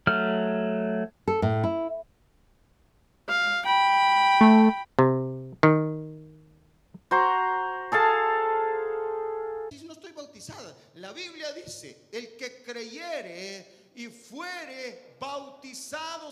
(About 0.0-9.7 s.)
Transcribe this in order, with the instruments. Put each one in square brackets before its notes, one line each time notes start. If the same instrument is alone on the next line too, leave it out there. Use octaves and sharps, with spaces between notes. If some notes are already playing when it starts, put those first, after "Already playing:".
[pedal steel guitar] F#3 A3 F6
[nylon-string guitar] A4
A2
E4
[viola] F5
G5 B5
[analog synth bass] A3
[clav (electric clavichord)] C3
D#3
[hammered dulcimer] F#4 C5 A#5
G#4 A4 F5 A5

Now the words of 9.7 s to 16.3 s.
y no estoy bautizada. La Biblia dice, el que creyere y fuere bautizado